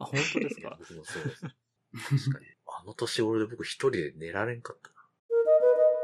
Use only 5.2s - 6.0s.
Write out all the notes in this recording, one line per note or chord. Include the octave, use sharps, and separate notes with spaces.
A#4
D#5
B4
D#5